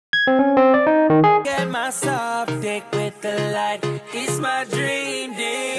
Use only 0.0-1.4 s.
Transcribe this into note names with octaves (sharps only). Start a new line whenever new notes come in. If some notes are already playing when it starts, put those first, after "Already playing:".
G#6
C4
C#4
C4
D5
D#4
D#3
G#4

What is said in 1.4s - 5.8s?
at my soft dick with the light. It's my dream dick.